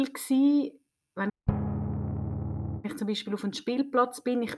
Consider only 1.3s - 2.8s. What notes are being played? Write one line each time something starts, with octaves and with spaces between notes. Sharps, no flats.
E2 G#2 C#3 G#3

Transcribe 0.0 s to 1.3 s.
gewesen. Wenn